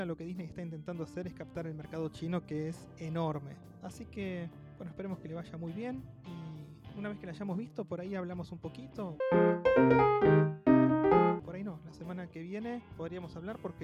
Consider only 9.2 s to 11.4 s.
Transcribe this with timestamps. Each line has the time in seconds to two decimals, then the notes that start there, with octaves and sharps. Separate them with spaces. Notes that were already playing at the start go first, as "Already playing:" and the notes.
Already playing: C5
9.31 F3 G#3
9.65 C5
9.76 C3 A#4
9.90 A#4
9.99 G#4
10.21 D#3 G#3 G4
10.67 C3 D#4
10.89 D#4
11.04 G4
11.11 F3 G#3 G#4